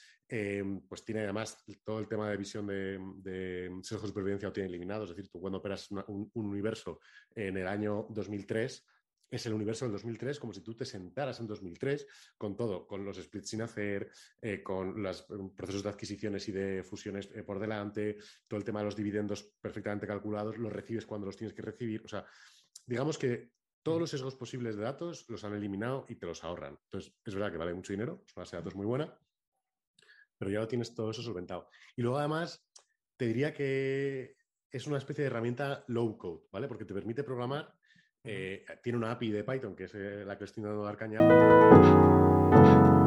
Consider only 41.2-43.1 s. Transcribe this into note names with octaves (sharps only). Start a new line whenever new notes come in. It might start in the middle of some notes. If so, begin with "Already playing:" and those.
Already playing: A2 E3 B3 D#5
B4
A4
B4
A4
F#2 D#3 F#3 B3 G#4
F#2 C#3 E3 G#3 B3 A4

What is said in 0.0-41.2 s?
Eh, pues tiene además todo el tema de visión de, de sesgos de supervivencia lo tiene eliminado. Es decir, tú cuando operas un, un universo en el año 2003 es el universo del 2003, como si tú te sentaras en 2003 con todo, con los splits sin hacer, eh, con los eh, procesos de adquisiciones y de fusiones eh, por delante, todo el tema de los dividendos perfectamente calculados, los recibes cuando los tienes que recibir. O sea, digamos que todos los sesgos posibles de datos los han eliminado y te los ahorran. Entonces, es verdad que vale mucho dinero, es una base de datos muy buena, pero ya lo tienes todo eso solventado. Y luego, además, te diría que es una especie de herramienta low code, ¿vale? Porque te permite programar eh, tiene una API de Python, que es eh, la que estoy dando dar caña